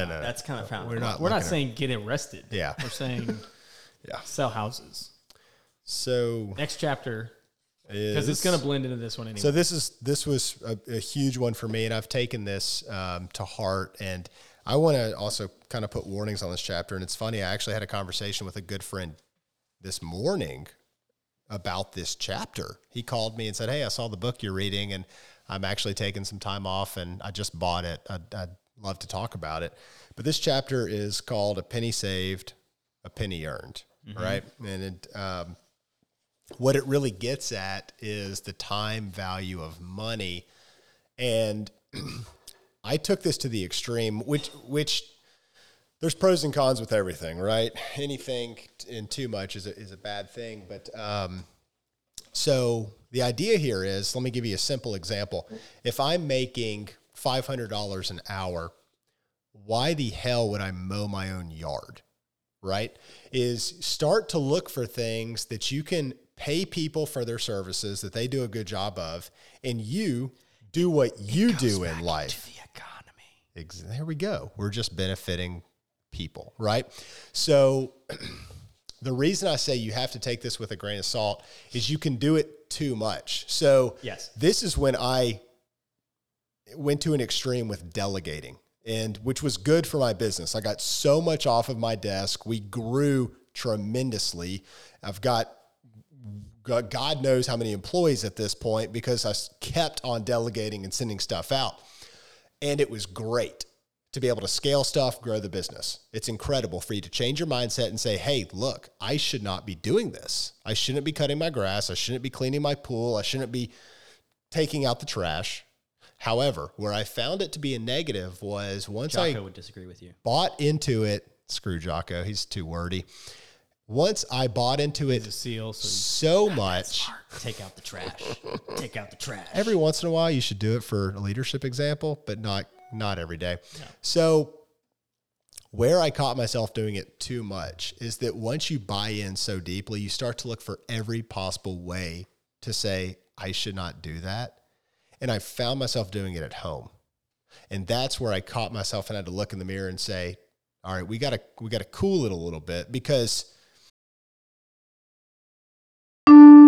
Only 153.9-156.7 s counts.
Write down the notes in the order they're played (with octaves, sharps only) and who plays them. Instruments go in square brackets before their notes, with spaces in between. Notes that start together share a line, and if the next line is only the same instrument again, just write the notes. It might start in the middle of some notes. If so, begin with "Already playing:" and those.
[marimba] D4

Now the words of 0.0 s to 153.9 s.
no, not. no. That's kind of found. We're not. We're not looking saying get arrested. Yeah. We're saying Yeah. sell houses. So Next chapter because because it's going to blend into this one anyway. So this is this was a, a huge one for me, and I've taken this um, to heart. And I want to also kind of put warnings on this chapter. And it's funny, I actually had a conversation with a good friend this morning about this chapter. He called me and said, "Hey, I saw the book you're reading, and I'm actually taking some time off, and I just bought it. I'd, I'd love to talk about it." But this chapter is called "A Penny Saved, a Penny Earned." Right, and it, um, what it really gets at is the time value of money and i took this to the extreme which which there's pros and cons with everything right anything in too much is a, is a bad thing but um, so the idea here is let me give you a simple example if i'm making $500 an hour why the hell would i mow my own yard right? Is start to look for things that you can pay people for their services that they do a good job of, and you do what you do in life. the economy. There we go. We're just benefiting people, right? So the reason I say you have to take this with a grain of salt is you can do it too much. So Yes. this is when I went to an extreme with delegating, and which was good for my business. I got so much off of my desk. We grew tremendously. I've got God knows how many employees at this point because I kept on delegating and sending stuff out. And it was great to be able to scale stuff, grow the business. It's incredible for you to change your mindset and say, hey, look, I should not be doing this. I shouldn't be cutting my grass. I shouldn't be cleaning my pool. I shouldn't be taking out the trash. However, where I found it to be a negative was once Jocko I would disagree with you. bought into it, screw Jocko, he's too wordy. Once I bought into it The seal. So so much, Take out the trash. Take out the trash. every once in a while you should do it for a leadership example, but not not every day. So where I caught myself doing it too much is that once you buy in so deeply, you start to look for every possible way to say I should not do that. And I found myself doing it at home. And that's where I caught myself and had to look in the mirror and say, all right, we got to we got to cool it a little bit because